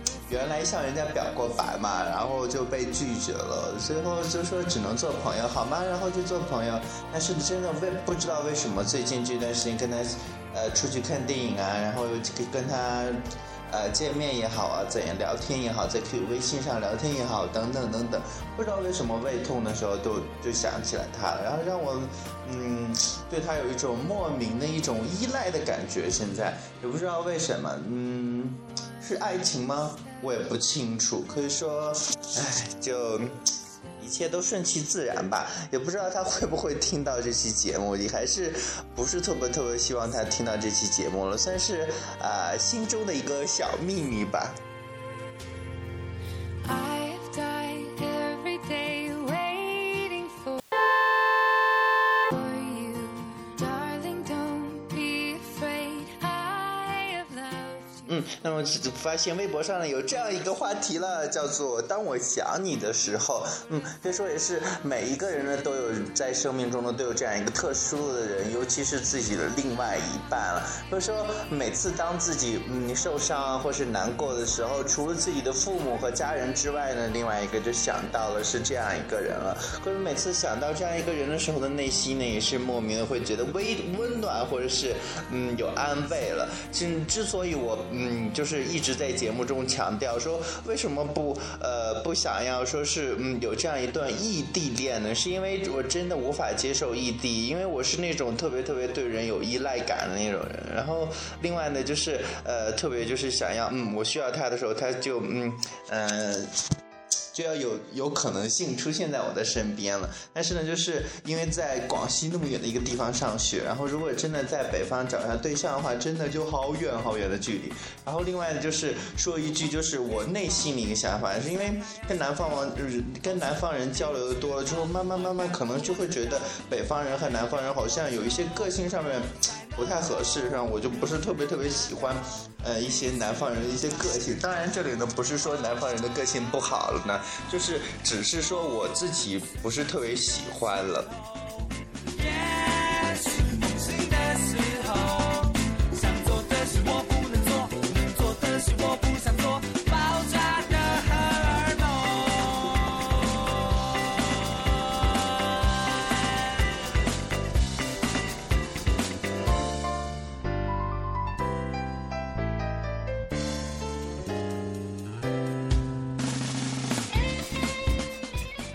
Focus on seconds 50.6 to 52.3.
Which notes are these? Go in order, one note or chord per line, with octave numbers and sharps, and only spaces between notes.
A4 C5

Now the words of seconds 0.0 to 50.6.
原来向人家表过白嘛，然后就被拒绝了，最后就说只能做朋友，好吗？然后就做朋友。但是真的为不知道为什么最近这段时间跟他，呃，出去看电影啊，然后又跟他，呃，见面也好啊，怎样聊天也好，在 Q 微信上聊天也好，等等等等，不知道为什么胃痛的时候都就想起来他了，然后让我，嗯，对他有一种莫名的一种依赖的感觉。现在也不知道为什么，嗯，是爱情吗？我也不清楚，可以说，唉，就一切都顺其自然吧。也不知道他会不会听到这期节目，你还是不是特别特别希望他听到这期节目了，算是啊心中的一个小秘密吧。